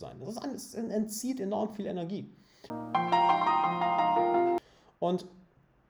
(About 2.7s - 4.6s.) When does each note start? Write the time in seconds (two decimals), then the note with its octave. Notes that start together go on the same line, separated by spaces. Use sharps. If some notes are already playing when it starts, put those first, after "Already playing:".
Already playing: A#2 A#3 D#4
2.95 F3 G5 C6
3.12 F5 A#5
3.29 D#4 G5 C6
3.41 C6
3.46 A#5 D#6
3.64 F3 G5 C6
3.81 F5 A#5
3.98 D#4 F5 A#5
4.16 F4 A#4
4.33 C3 F4